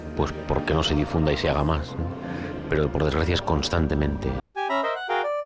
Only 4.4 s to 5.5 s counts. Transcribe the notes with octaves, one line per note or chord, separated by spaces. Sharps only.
G4 G#5
C#4 E5 A#5 B5
A#4 C5 D#5 E5
F#5
F#4 G#4 A#4 F5 G5
D5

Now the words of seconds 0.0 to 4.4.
pues porque no se difunda y se haga más. Pero por desgracia es constantemente.